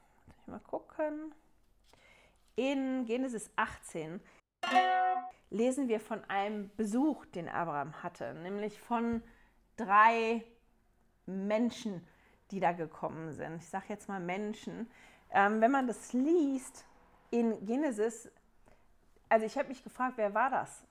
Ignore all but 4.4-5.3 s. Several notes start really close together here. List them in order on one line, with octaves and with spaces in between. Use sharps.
F4 A3 C4 F#4